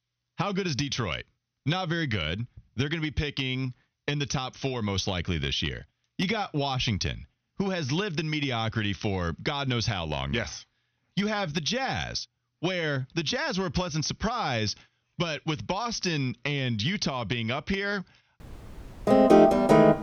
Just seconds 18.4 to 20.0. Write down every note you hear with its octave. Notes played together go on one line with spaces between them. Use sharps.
G#3 A3 C4
F3 A3 D#4 G4
E2 G3
D#3 E3 G#3 A3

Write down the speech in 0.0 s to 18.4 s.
How good is Detroit? Not very good. They're going to be picking in the top four most likely this year. You got Washington, who has lived in mediocrity for God knows how long. Yes. You have the Jazz, where the Jazz were a pleasant surprise, but with Boston and Utah being up here,